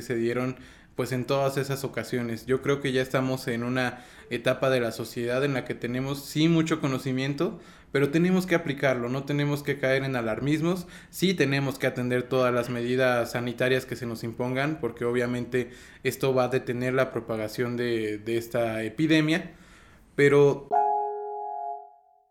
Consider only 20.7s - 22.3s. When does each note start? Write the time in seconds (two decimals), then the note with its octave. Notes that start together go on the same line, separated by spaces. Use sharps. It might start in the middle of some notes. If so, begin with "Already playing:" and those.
20.71 G#4 F5 F#5 G#5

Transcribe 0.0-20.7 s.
se dieron pues en todas esas ocasiones. Yo creo que ya estamos en una etapa de la sociedad en la que tenemos sí mucho conocimiento, pero tenemos que aplicarlo, no tenemos que caer en alarmismos, sí tenemos que atender todas las medidas sanitarias que se nos impongan, porque obviamente esto va a detener la propagación de, de esta epidemia, pero